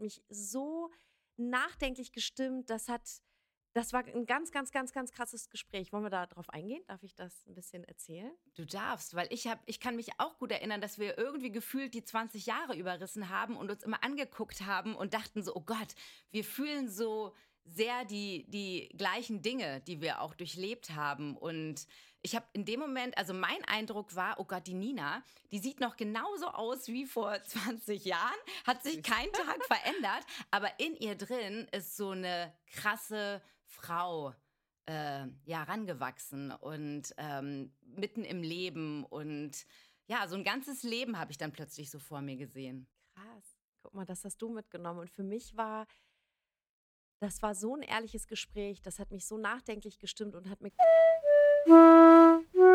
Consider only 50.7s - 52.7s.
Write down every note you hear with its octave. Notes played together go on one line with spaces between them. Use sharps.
F#5
E5
D5
E4
F#4